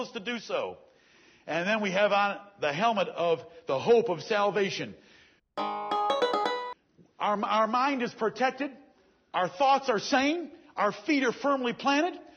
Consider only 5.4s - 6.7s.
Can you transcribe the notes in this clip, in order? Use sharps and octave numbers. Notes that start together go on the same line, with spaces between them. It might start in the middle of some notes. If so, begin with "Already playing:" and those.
D#3 G#3
G#4
C#5
B4
G#4
B4